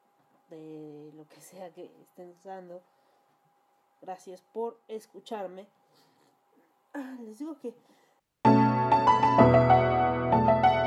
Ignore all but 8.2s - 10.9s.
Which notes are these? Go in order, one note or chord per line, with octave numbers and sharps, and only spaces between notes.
B2 A3 C#4 A5
A5
B5
A5
E2 B2 B3 E5
E5
F#5
E2 B2 A3 A5
E5
F#5